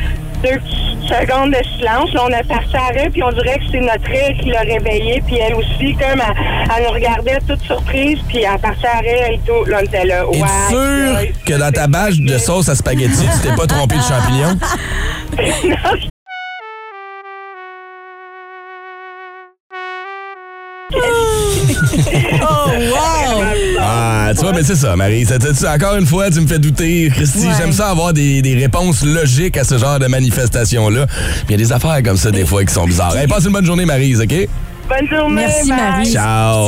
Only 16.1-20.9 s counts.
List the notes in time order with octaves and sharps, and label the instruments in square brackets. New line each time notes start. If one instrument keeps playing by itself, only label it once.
[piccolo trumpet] F#5
A4
G4
G4
F#4
F#4
G4
F#4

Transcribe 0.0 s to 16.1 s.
Deux petites secondes de silence. Là, on a parti à rire, puis on dirait que c'est notre rire qui l'a réveillée. Puis elle aussi, comme, elle, elle nous regardait toute surprise, puis elle partait à rire et tout. Là, on était là. Ouais, sûr ouais. que dans ta bâche de sauce à spaghetti, tu t'es pas trompé de champignon?